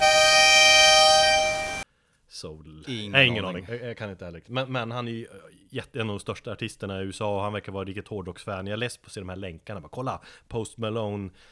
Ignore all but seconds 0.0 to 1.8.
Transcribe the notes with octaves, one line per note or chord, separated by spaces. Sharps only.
D#5 G5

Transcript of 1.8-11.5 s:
Soul? Ingen Nej, ingen aning. aning, jag, jag kan inte heller. Men, men han är ju jätte, en av de största artisterna i USA och han verkar vara riktigt hårdrocksfan Jag läste på sig de här länkarna, bara kolla Post Malone